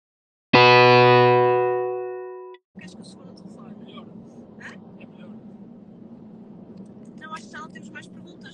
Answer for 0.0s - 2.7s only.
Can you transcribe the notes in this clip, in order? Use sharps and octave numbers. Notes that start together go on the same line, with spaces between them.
F#4 B4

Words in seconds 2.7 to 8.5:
Queres que eu segure o É telefone? melhor. Hã? É melhor. Não temos mais perguntas.